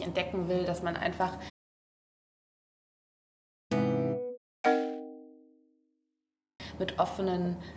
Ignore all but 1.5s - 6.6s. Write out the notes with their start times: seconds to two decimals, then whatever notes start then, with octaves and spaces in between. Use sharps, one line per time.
3.71 G#2 C3 E3 B3 G4
4.64 C4 D#4 A#4 D#5 F#5 G5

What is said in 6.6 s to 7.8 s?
mit offenen